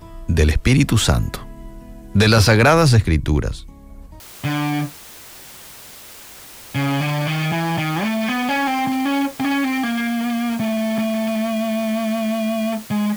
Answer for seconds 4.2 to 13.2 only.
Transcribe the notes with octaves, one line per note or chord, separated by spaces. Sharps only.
D3
C#3
D3
D#3
E3
D#3
A3
B3
C#4
C4
C4
C#4
C4
C#4
C4
A#3
A3
A3
G#3